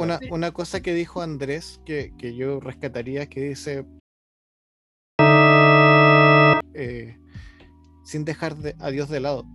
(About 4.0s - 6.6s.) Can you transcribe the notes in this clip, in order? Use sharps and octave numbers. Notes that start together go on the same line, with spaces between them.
D3 D#4 E5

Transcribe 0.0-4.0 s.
una, una cosa que dijo Andrés que, que yo rescataría es que dice